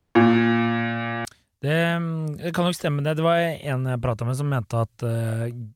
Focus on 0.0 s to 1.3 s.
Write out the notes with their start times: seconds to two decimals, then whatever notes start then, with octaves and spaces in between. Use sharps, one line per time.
0.15 A#2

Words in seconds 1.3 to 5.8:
Det, det kan nok stemme, det. Det var en jeg prata med som mente at eh,